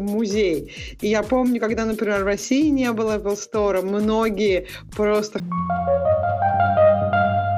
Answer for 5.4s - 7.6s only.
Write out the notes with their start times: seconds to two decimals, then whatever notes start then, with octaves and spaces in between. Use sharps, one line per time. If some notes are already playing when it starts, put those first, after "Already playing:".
Already playing: F3
5.52 C#6
5.57 F2
5.70 F5
5.81 F2
5.87 C#5
6.05 G2 D#5
6.23 F5
6.30 G2
6.42 G5
6.54 G2
6.60 F5
6.77 G2 D#5
7.02 G2
7.13 F5
7.25 G2